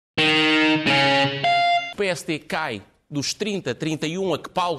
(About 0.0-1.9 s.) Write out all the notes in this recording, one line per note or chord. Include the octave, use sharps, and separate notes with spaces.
D#3
C#3 C#4
F5